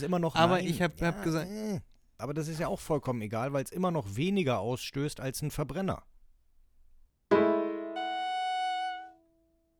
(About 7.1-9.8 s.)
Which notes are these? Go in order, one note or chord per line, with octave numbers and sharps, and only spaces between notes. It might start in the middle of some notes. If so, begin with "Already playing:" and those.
G#3 A3 E4
F#5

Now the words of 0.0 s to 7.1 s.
immer noch. aber nein, ich hab- hab gesagt- äh, Aber das ist ja auch vollkommen egal, weil es immer noch weniger ausstößt als ein Verbrenner.